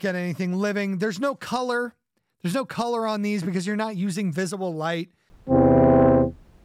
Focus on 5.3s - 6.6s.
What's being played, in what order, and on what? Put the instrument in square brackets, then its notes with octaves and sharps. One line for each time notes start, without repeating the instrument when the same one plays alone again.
[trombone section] E2 C3 E3 C4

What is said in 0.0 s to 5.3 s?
at anything living. There's no color. There's no color on these because you're not using visible light.